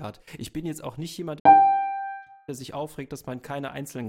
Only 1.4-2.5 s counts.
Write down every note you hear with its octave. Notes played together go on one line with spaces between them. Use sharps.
G5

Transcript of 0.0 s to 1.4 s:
hat. Ich bin jetzt auch nicht jemand,